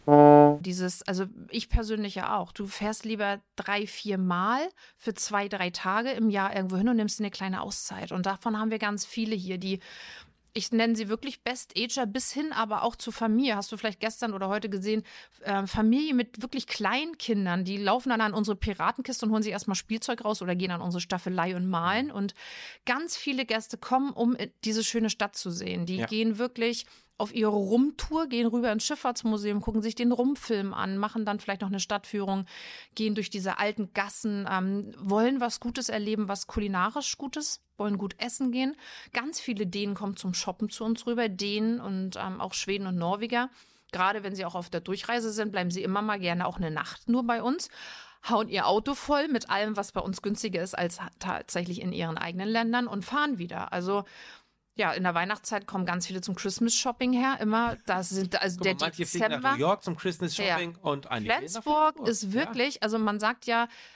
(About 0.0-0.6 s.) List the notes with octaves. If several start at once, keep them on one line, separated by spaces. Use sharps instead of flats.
D3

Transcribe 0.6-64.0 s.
Dieses, also ich persönlich ja auch. Du fährst lieber drei, vier Mal für zwei, drei Tage im Jahr irgendwo hin und nimmst dir eine kleine Auszeit. Und davon haben wir ganz viele hier, die ich nenne sie wirklich Best Ager bis hin, aber auch zu Familie. Hast du vielleicht gestern oder heute gesehen, äh, Familie mit wirklich kleinen Kindern, die laufen dann an unsere Piratenkiste und holen sich erstmal Spielzeug raus oder gehen an unsere Staffelei und malen. Und ganz viele Gäste kommen, um diese schöne Stadt zu sehen. Die Ja. gehen wirklich auf ihre Rumtour, gehen rüber ins Schifffahrtsmuseum, gucken sich den Rumfilm an, machen dann vielleicht noch eine Stadtführung, gehen durch diese alten Gassen, ähm, wollen was Gutes erleben, was kulinarisch Gutes, wollen gut essen gehen. Ganz viele Dänen kommen zum Shoppen zu uns rüber, Dänen und ähm, auch Schweden und Norweger. Gerade wenn sie auch auf der Durchreise sind, bleiben sie immer mal gerne auch eine Nacht nur bei uns hauen ihr Auto voll mit allem, was bei uns günstiger ist als tatsächlich in ihren eigenen Ländern und fahren wieder. Also ja, in der Weihnachtszeit kommen ganz viele zum Christmas Shopping her. Immer, das sind also Guck der mal, manche fliegen nach Dezember. New York zum Christmas Shopping Ja. und einige nach Flensburg ist wirklich, also man sagt ja,